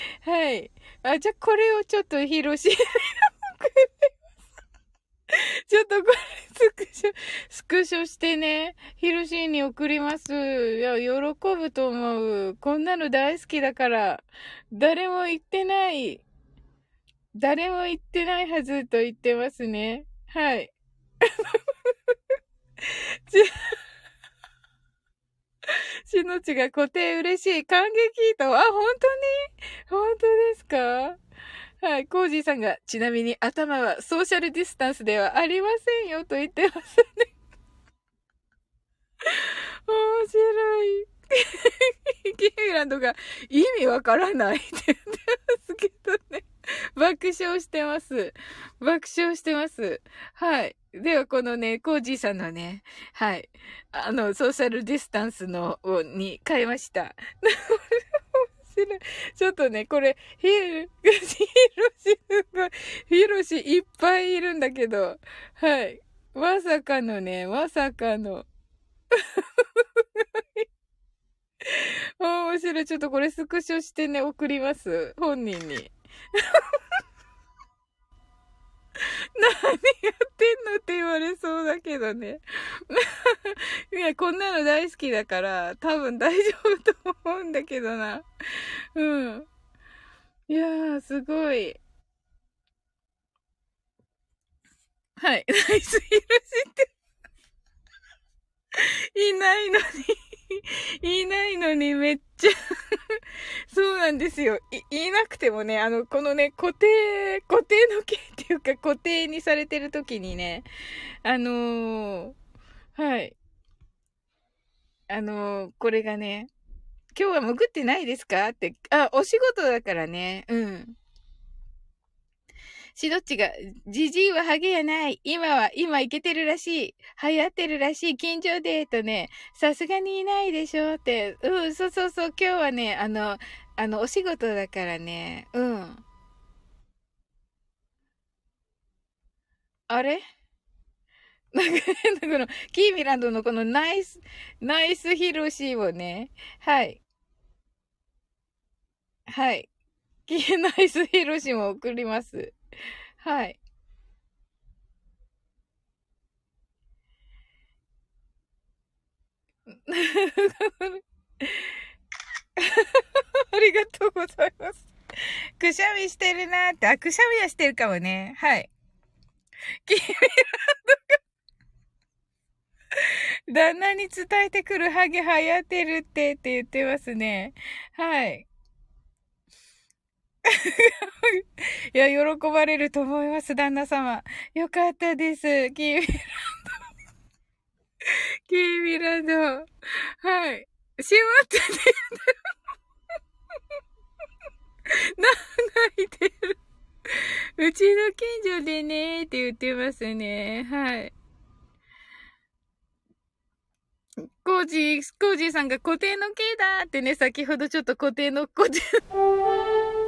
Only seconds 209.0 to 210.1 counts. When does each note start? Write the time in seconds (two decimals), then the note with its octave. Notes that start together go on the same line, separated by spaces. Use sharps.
209.12 G4
209.46 A4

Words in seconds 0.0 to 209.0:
はい。あ、じゃこれをちょっとひろし、ちょっとこれ、スクショ、スクショしてね、ヒロシーに送ります。いや、喜ぶと思う。こんなの大好きだから。誰も言ってない。誰も言ってないはずと言ってますね。はい。しのちが固定嬉しい。感激と。あ、本当に？本当ですか？はい。コージーさんが、ちなみに頭はソーシャルディスタンスではありませんよと言ってますね。面白い。キーランドが意味わからないって言ってますけどね。爆笑してます。爆笑してます。はい。では、このね、コージーさんのね、はい。あの、ソーシャルディスタンスの、をに変えました。ちょっとね、これ、ヒロシ、ヒロシ、ヒロシいっぱいいるんだけど、はい。まさかのね、まさかの。面白い。ちょっとこれスクショしてね、送ります。本人に。何やってんのって言われそうだけどね。いや、こんなの大好きだから、多分大丈夫と思うんだけどな。うん。いやー、すごい。はい。ナイスヒルシって。いないのにいないのにめっち ゃそうなんですよ。い、言えなくてもね、あの、このね、固定、固定の形っていうか固定にされてる時にね、あのー、はい。あのー、これがね、今日は潜ってないですかって、あ、お仕事だからね、うん。しどっちが、じじいはハゲやない。今は、今いけてるらしい。流行ってるらしい。近所デートね。さすがにいないでしょって。うん、そうそうそう。今日はね、あの、あの、お仕事だからね。うん。あれ？なんか、この、キーミランドのこのナイス、ナイスヒロシをね、はい。はい。キー ナイスヒロシも送ります。はい。ありがとうございます。くしゃみしてるなーって、あ、くしゃみはしてるかもね。はい。君ら旦那に伝えてくるハゲ流行ってるってって言ってますね。はい。いや、喜ばれると思います、旦那様。よかったです。キーミランド。キーミランド。はい。しまったね。長いてる。うちの近所でねって言ってますね。はい。コージー、コージーさんが固定の系だってね、先ほどちょっと固定の、固定の